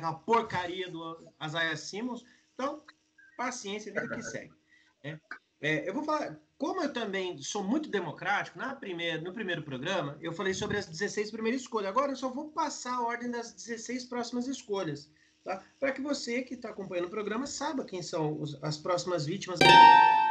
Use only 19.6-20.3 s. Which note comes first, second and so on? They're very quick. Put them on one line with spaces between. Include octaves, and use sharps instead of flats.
G5 A#5 A5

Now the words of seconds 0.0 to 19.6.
aquela porcaria do Isaiah Simmons. Então, paciência, vida que segue. É, é, eu vou falar, como eu também sou muito democrático, na primeira, no primeiro programa, eu falei sobre as 16 primeiras escolhas. Agora eu só vou passar a ordem das 16 próximas escolhas. Tá? Para que você que está acompanhando o programa saiba quem são os, as próximas vítimas